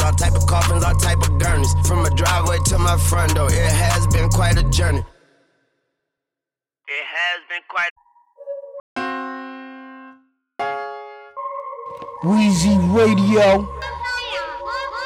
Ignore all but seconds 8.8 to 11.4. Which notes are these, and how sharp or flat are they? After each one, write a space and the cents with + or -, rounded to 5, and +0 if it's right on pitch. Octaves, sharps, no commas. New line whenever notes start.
C4 +10 F#4 -10 F5 +0
G#4 +5 C#5 +10 F5 +0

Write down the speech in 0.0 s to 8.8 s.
All type of coffins, all type of gurneys. From my driveway to my front door, it has been quite a journey. It has been quite.